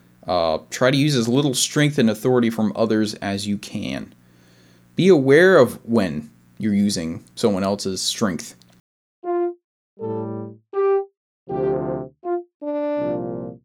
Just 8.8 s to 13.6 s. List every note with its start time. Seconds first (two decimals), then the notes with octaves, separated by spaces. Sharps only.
9.24 F4
9.99 A2 G3 A4
10.74 G4
11.49 D2 C3 F3 G4
12.24 F4
12.61 D4
12.98 C2 A#2 F3